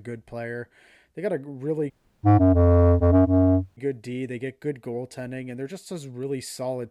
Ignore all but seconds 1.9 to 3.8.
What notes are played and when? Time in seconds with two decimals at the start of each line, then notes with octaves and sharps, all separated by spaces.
2.25 G#2
2.39 F#2
2.54 F2
3.01 F2
3.12 F#2
3.26 F#2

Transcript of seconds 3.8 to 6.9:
good D. They get good goaltending, and they're just a really solid